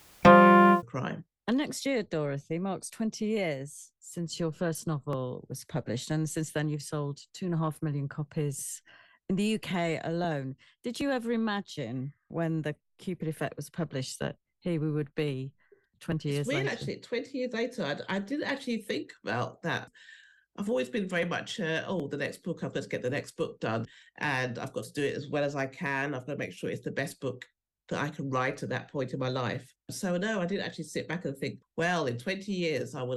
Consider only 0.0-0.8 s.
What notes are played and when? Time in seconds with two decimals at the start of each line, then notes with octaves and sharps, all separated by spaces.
0.25 F3 G3 F4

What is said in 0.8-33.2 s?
crime. And next year, Dorothy, marks 20 years since your first novel was published. And since then, you've sold two and a half million copies in the UK alone. Did you ever imagine when the Cupid Effect was published that here we would be 20 years It's weird, later? actually. 20 years later, I, I didn't actually think about that. I've always been very much, uh, oh, the next book, I've got to get the next book done. And I've got to do it as well as I can. I've got to make sure it's the best book that I can write at that point in my life. So, no, I didn't actually sit back and think, well, in 20 years, I would